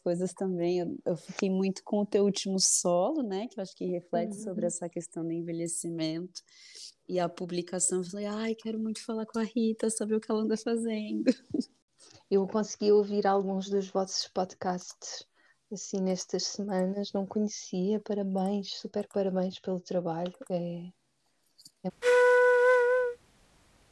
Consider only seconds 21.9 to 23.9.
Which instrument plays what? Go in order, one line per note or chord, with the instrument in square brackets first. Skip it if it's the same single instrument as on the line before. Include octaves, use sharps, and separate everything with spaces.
[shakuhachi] B4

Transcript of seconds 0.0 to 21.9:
coisas também, eu, eu fiquei muito com o teu último solo, né? Que eu acho que reflete uhum. sobre essa questão do envelhecimento. E a publicação, eu falei, ai, quero muito falar com a Rita, saber o que ela anda fazendo. Eu consegui ouvir alguns dos vossos podcasts assim nestas semanas, não conhecia. Parabéns, super parabéns pelo trabalho. É, é